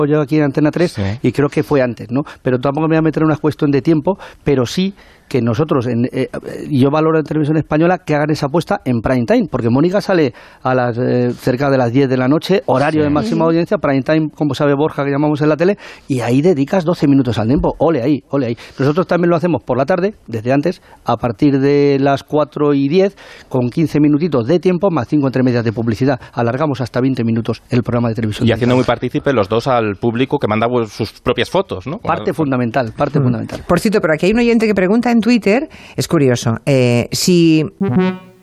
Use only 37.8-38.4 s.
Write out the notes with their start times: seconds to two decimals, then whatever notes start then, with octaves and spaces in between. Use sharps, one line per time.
37.81 G3
37.88 B2
37.96 F#3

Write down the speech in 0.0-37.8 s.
yo aquí en Antena 3, Sí. y creo que fue antes, ¿no? Pero tampoco me voy a meter en una cuestión de tiempo, pero sí que nosotros, en, eh, yo valoro en televisión española que hagan esa apuesta en prime time, porque Mónica sale a las eh, cerca de las 10 de la noche, horario de máxima audiencia, prime time, como sabe Borja, que llamamos en la tele, y ahí dedicas 12 minutos al tiempo. Ole ahí, ole ahí. Nosotros también lo hacemos por la tarde, desde antes, a partir de las 4 y 10, con 15 minutitos de tiempo, más 5 entre medias de publicidad. Alargamos hasta 20 minutos el programa de televisión. Y haciendo muy partícipe los dos al público que manda pues, sus propias fotos, ¿no? Parte fundamental, parte fundamental. Por cierto, pero aquí hay un oyente que pregunta en Twitter, es curioso, eh, si